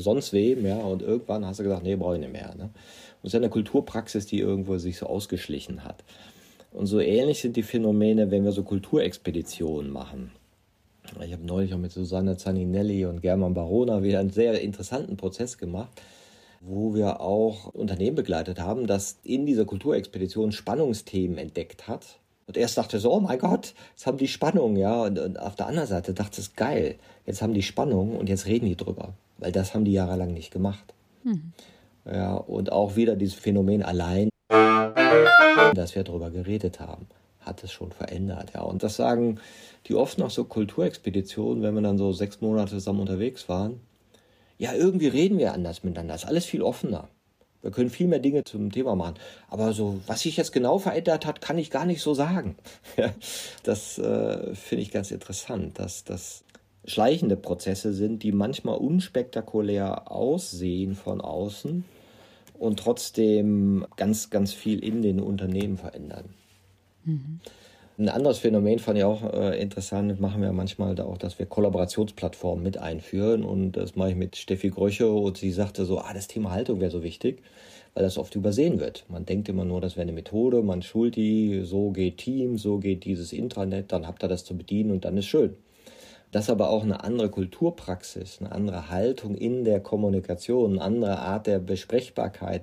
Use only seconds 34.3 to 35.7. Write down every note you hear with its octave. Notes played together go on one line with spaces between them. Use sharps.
A2
C3 E4
A#2 D#3
F5
D#4
D#3 E3 A3 D4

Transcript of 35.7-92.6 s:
dass wir drüber geredet haben, hat es schon verändert, ja. Und das sagen die oft noch so Kulturexpeditionen, wenn wir dann so sechs Monate zusammen unterwegs waren. Ja, irgendwie reden wir anders miteinander, ist alles viel offener. Wir können viel mehr Dinge zum Thema machen. Aber so, was sich jetzt genau verändert hat, kann ich gar nicht so sagen. das äh, finde ich ganz interessant, dass das schleichende Prozesse sind, die manchmal unspektakulär aussehen von außen und trotzdem ganz, ganz viel in den Unternehmen verändern. Mhm. Ein anderes Phänomen fand ich auch äh, interessant, das machen wir manchmal da auch, dass wir Kollaborationsplattformen mit einführen und das mache ich mit Steffi Gröche und sie sagte so, ah, das Thema Haltung wäre so wichtig, weil das oft übersehen wird. Man denkt immer nur, das wäre eine Methode, man schult die, so geht Team, so geht dieses Intranet, dann habt ihr das zu bedienen und dann ist schön. Dass aber auch eine andere Kulturpraxis, eine andere Haltung in der Kommunikation, eine andere Art der Besprechbarkeit